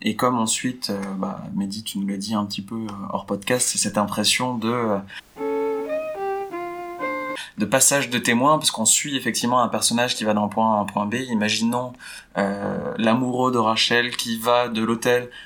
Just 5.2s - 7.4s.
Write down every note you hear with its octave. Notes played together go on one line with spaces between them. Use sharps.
C#4 A4
D#5
G4
F4
D4 C5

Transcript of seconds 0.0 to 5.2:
Et comme ensuite, euh, bah, Mehdi, tu nous l'as dit un petit peu euh, hors podcast, c'est cette impression de, euh,